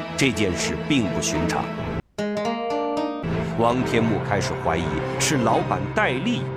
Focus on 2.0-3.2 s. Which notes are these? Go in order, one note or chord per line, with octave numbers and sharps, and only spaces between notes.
G#3
G#3
A#3
D4
D#4